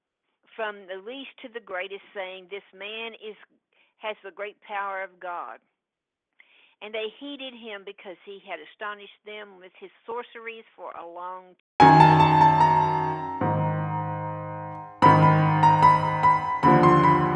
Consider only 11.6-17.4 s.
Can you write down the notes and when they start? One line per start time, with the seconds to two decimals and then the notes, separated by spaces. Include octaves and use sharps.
11.80 F#2 D#3 G#5
12.00 A5
12.20 A5
12.41 A5
12.60 A#5
13.41 G#2 D#3
15.02 G#2 D#3 B5
15.22 B5
15.63 A#5
15.83 B5
16.23 B5
16.63 D#2 D3 F3 B5
16.83 C6
17.03 B5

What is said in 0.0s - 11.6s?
from the least to the greatest, saying, This man is has the great power of God. And they heeded him because he had astonished them with his sorceries for a long